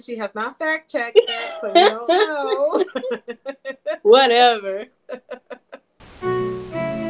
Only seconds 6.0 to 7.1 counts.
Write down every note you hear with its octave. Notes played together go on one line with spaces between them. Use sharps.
B2 F#3 A3 F#4
C#3 F#3 A3 E4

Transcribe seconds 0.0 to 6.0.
She has not fact checked that, so we don't know. Whatever.